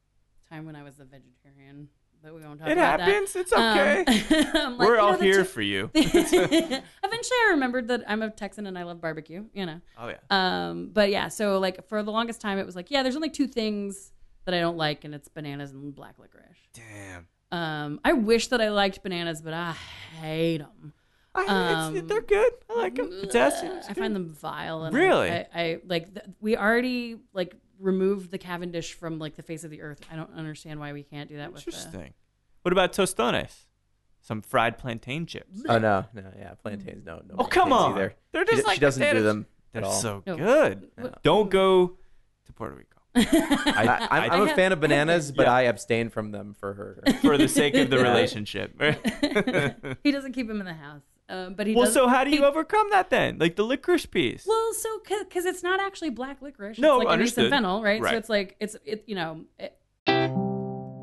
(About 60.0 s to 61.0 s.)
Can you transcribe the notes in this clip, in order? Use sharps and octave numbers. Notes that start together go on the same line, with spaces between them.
C3 E4 G4
G3